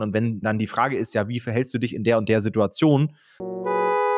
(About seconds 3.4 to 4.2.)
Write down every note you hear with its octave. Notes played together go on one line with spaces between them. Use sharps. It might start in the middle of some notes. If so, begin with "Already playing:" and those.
Already playing: A#2 F#3
G#4 B4